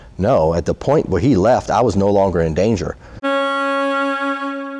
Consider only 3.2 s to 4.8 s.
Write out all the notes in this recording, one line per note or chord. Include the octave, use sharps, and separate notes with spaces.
C#4